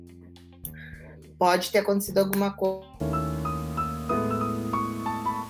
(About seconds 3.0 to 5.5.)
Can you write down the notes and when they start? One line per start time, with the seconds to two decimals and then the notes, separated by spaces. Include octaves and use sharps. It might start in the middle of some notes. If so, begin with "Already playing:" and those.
Already playing: D#2 D#3 A3 C#4 E4
3.13 E6
3.45 D#6
3.77 E6
4.09 A2 G#3 B3 E4 D#6
4.30 E6
4.41 D#6
4.73 C#6
5.06 A5
5.25 B5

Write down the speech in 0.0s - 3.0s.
Pode ter acontecido alguma co-